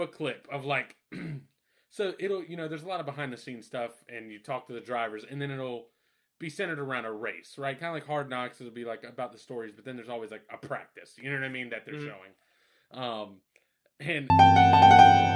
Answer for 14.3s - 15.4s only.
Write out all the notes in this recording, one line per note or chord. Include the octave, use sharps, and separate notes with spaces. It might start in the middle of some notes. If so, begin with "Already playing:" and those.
Already playing: G2 E3 C4 A5
G5
F#5
A5
G5
F#5
G5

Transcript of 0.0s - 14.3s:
a clip of like, so it'll, you know, there's a lot of behind the scenes stuff and you talk to the drivers and then it'll be centered around a race, right? Kind of like Hard Knocks, it'll be like about the stories, but then there's always like a practice. You know what I mean? That they're Mhm. showing. Um, and